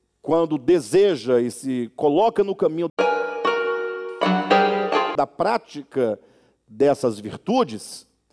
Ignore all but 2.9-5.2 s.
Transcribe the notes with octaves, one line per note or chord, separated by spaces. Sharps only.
A#4 B4 G#5
F#4 A#4
F#3 D4 F#5 B5
G3 G4 G#4 A#4 C5
F4 G#4 G5 A5